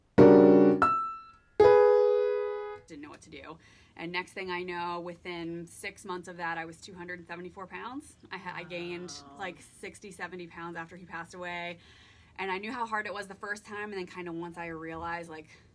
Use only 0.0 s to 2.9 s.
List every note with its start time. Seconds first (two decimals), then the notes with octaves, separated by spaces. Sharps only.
0.18 C#3 G3 C#4 D4 F#4 A#4
0.82 E6
1.60 G#4 B4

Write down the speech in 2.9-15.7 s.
didn't know what to do. And next thing I know, within six months of that, I was 274 pounds. I, ha- I gained like 60, 70 pounds after he passed away. And I knew how hard it was the first time. And then kind of once I realized, like,